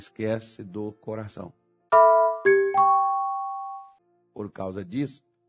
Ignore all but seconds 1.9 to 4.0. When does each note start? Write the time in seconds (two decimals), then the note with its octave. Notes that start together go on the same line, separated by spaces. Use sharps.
1.92 A4 E5 B5 D6 F6
2.45 G4 G#6 C#7
2.74 G5 C#6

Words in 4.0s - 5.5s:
Por causa disso,